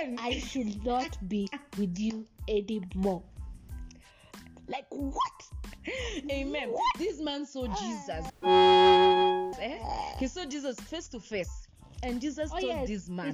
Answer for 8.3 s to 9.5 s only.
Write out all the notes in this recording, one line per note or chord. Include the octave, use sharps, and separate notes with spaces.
F#3 G#5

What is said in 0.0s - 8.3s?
I should not be with you anymore. Like what? Amen. This man saw Jesus.